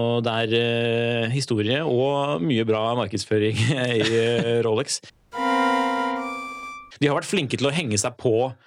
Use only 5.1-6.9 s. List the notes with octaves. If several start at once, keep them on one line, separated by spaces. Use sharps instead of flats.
B3 C4 A#4 F5 B5
D6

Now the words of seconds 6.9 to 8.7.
De har vært flinke til å henge seg på